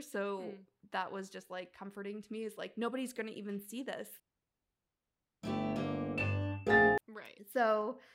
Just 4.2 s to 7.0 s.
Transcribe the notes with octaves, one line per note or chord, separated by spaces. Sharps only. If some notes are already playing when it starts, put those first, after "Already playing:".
G1 A3 E4 G4
D3 A#3
G2 D4 E7
A#1 A3 C4 G#4 F5 A6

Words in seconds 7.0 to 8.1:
right. So